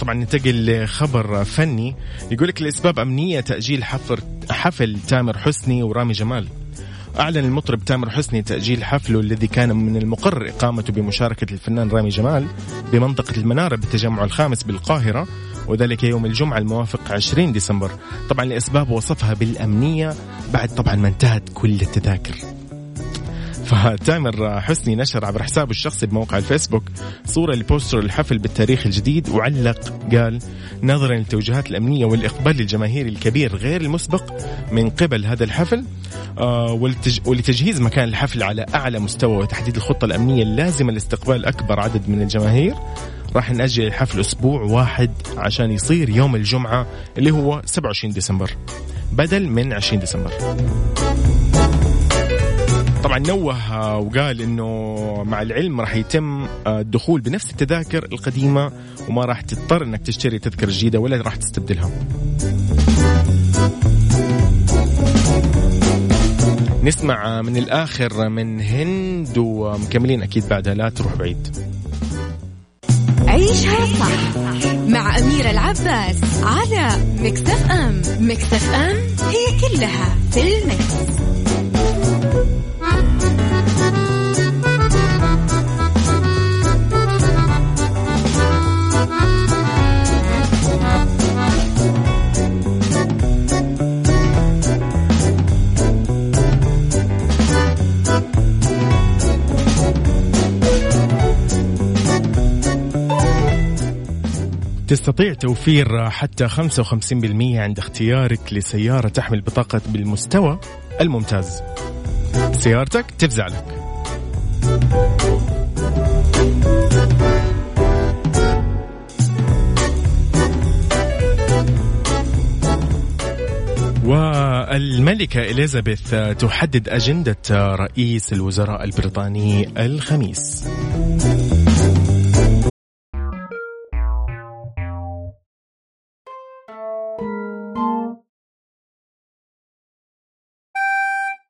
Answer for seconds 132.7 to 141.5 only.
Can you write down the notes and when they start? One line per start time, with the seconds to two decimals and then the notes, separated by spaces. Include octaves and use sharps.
133.14 C#2
133.32 F#3
133.51 A#4
133.93 A#1
134.28 A#2
134.77 F2
136.27 C5
136.68 A3
137.19 G#3 A#4 B5
137.75 A#3 A5 C6
140.75 G5